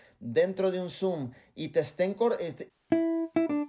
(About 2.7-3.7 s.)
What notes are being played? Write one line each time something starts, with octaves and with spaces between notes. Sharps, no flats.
E4
E4
D4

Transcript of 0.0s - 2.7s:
dentro de un Zoom y te estén, este,